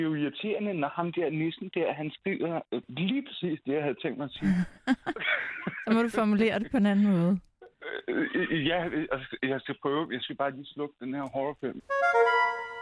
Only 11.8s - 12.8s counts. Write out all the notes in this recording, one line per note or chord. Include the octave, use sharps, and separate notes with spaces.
C#5
F5
A#4
B5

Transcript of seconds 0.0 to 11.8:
jo irriterende, når ham der nissen der, han skriver øh, lige præcis det, jeg havde tænkt mig at sige. Så må du formulere det på en anden måde. Øh, ja, altså, jeg skal prøve. Jeg skal bare lige slukke den her horrorfilm,